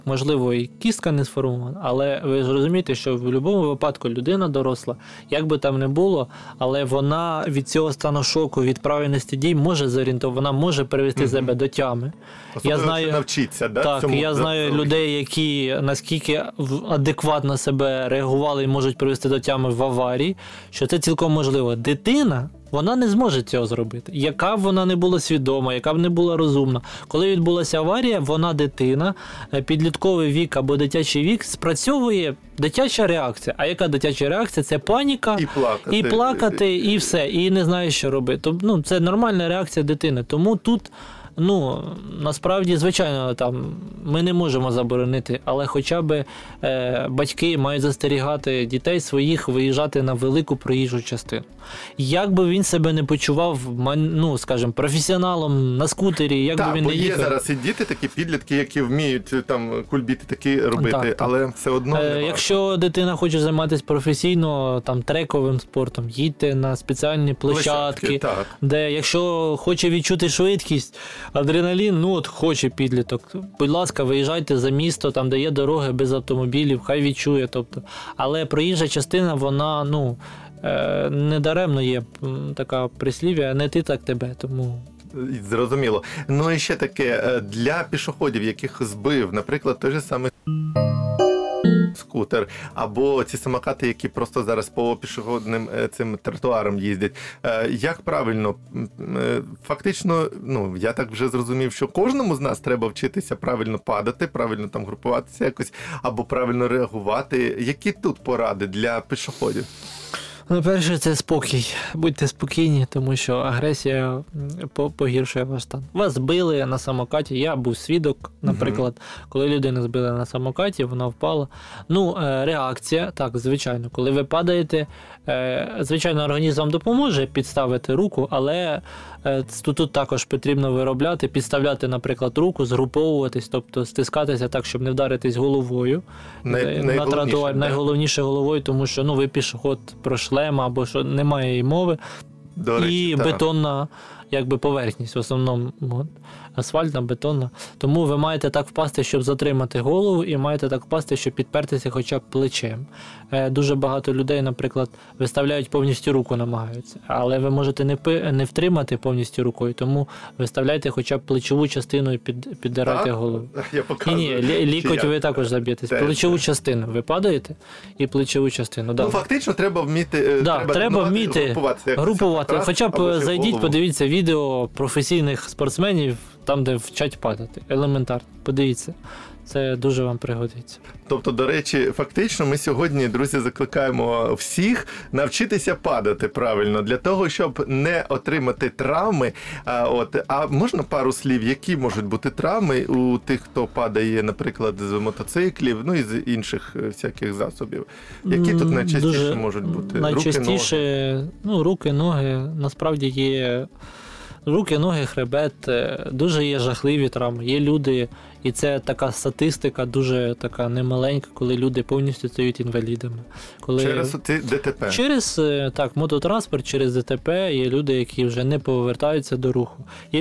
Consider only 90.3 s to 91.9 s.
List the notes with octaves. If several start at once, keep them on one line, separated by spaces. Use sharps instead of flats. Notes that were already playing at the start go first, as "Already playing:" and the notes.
D#3
A2 D3 C5 D#5
D#4 F#4 C5 D5 D#5 G5
F3 G#3 A#3 A4